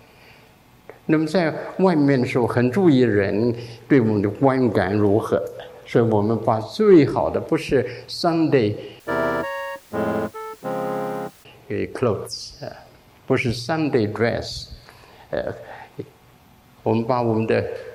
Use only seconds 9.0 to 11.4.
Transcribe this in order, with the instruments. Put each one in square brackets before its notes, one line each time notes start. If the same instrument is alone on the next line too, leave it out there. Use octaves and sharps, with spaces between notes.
[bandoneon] E2 C3 E4 A#4 D5
C#5 A#5
F2 A2 G#3
A4
C#3 F3 G#3 C4